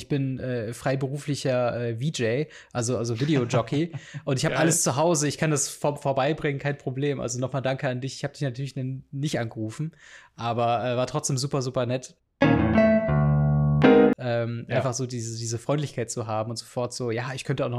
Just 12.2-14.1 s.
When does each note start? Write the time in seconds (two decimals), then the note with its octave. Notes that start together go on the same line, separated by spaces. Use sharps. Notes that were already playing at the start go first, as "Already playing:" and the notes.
12.42 A#2 D#3 C#4
12.55 E2 A2
12.75 A3 E5
13.08 D2
13.83 G#3 B3 C4 D#4 G#4 A#4